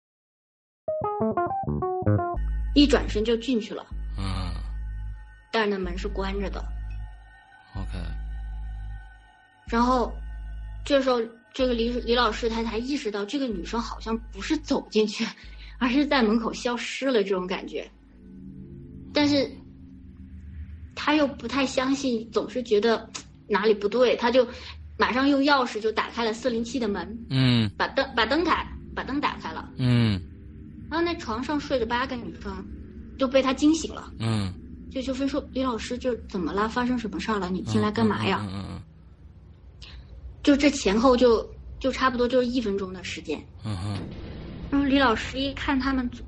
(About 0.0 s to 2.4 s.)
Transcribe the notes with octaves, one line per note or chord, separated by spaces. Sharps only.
D#5
G#4
A3
F4
G5
D2
F#4
G#2
F4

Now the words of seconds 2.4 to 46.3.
一转身就进去了，嗯但是那门是关着的。，OK，然后这时候，这个李李老师他才意识到，这个女生好像不是走进去，而是在门口消失了这种感觉。但是他又不太相信，总是觉得哪里不对，他就马上用钥匙就打开了四零七的门，嗯把灯把灯开把灯打开了。嗯然后那床上睡着八个女生，就被他惊醒了，嗯，就就分说：“李老师，就怎么了？发生什么事儿了？你进来干嘛呀？”嗯嗯就这前后就就差不多就是一分钟的时间。嗯嗯然后李老师一看他们